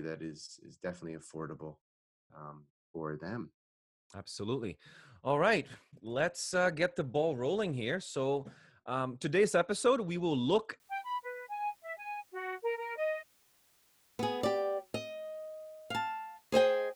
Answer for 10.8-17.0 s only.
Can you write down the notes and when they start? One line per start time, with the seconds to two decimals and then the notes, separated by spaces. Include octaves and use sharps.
10.90 G5
11.05 B5
11.23 B4
11.49 G#5
11.82 E5
11.97 G#5
12.33 F#4
12.63 A#4
12.78 A#4
12.97 D#5
14.19 B3 G#4
14.43 G4 D5
14.94 D#5
15.90 F5 A5
16.52 G#4 C5 D#5 G5